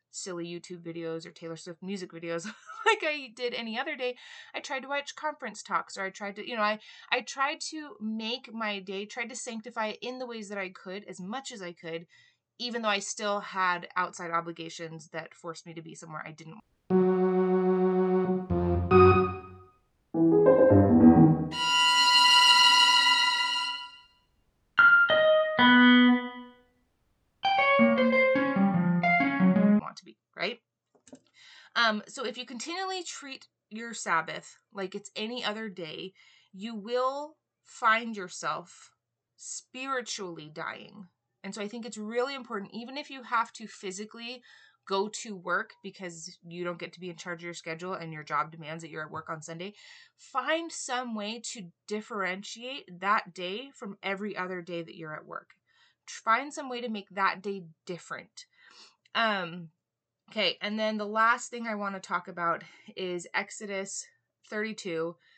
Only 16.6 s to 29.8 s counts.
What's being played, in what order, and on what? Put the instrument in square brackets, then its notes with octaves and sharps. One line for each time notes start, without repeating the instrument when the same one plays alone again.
[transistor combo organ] F#3
F2
F#2 F#4 D#6
[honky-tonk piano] E3
G#4
C5
C5
G2
E2
E2
D#3
[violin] B5 F6
[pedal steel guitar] F6
D#5
B3
[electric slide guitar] G5
C#5
A#3
C5
C5
C#4
G3
F3
F5
C#4
F#3
G#3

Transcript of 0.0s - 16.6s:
silly YouTube videos or Taylor Swift music videos like I did any other day. I tried to watch conference talks or I tried to, you know, I I tried to make my day, tried to sanctify it in the ways that I could as much as I could, even though I still had outside obligations that forced me to be somewhere I didn't